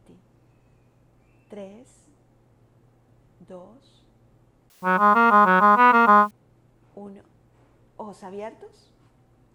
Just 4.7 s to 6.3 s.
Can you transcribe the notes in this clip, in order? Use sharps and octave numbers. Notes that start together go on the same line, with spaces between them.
F#3
G#3
A#3
G#3
F#3
G#3
B3
A#3
G#3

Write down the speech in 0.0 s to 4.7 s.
ti. 3, 2,